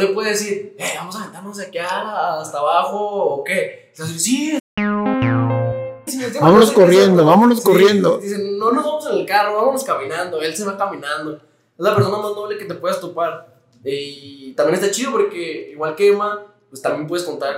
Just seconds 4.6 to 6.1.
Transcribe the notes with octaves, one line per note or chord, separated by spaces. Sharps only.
G#3
C4
A#2
C5